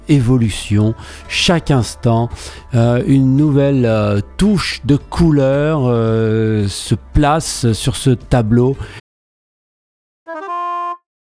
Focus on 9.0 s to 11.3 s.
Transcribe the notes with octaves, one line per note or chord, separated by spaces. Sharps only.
E4
D#4
G4
F4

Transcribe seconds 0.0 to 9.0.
évolution. Chaque instant, euh, une nouvelle euh, touche de couleur euh, se place sur ce tableau